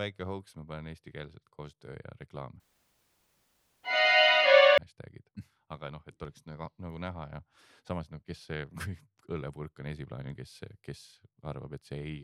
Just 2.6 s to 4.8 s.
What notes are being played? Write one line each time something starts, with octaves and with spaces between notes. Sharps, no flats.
D#5 F5 F#5 B5 F#6 C7
C#5 D5 F#5